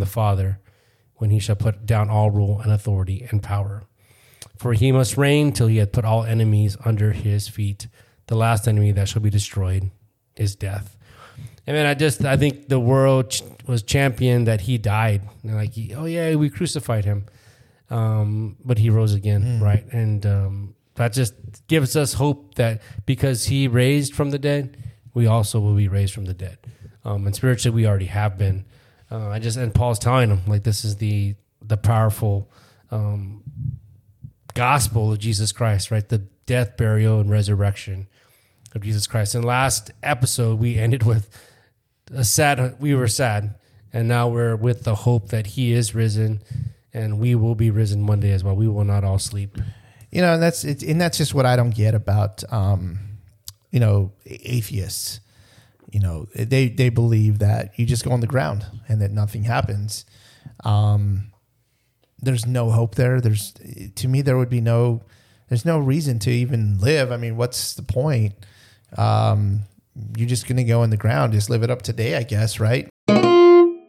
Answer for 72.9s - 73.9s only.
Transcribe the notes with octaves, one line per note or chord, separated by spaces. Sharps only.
G#3
F#4
F4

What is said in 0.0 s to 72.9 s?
the Father, when he shall put down all rule and authority and power. For he must reign till he hath put all enemies under his feet. The last enemy that shall be destroyed is death. And then I just I think the world ch- was championed that he died. And like, oh yeah, we crucified him, um, but he rose again, right? And um, that just gives us hope that because he raised from the dead, we also will be raised from the dead. Um, and spiritually, we already have been. Uh, I just and Paul's telling them like this is the the powerful um, gospel of Jesus Christ, right? The death, burial, and resurrection of Jesus Christ. And last episode, we ended with a sad. We were sad, and now we're with the hope that He is risen, and we will be risen one day as well. We will not all sleep. You know, and that's it, and that's just what I don't get about, um, you know, atheists. You know, they they believe that you just go on the ground and that nothing happens. Um, there's no hope there. There's to me there would be no there's no reason to even live. I mean, what's the point? Um, you're just going to go in the ground, just live it up today, I guess, right?